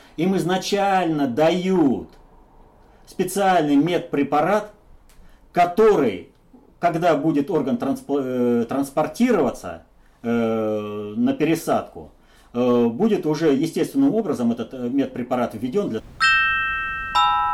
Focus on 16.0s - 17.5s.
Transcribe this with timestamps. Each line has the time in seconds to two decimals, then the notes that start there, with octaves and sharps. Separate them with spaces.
16.21 E6 G6 A#6 E7 G7
17.15 G#5 B5 E6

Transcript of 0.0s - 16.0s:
Им изначально дают специальный медпрепарат, который, когда будет орган э, транспортироваться на пересадку, будет уже естественным образом этот э, медпрепарат введен для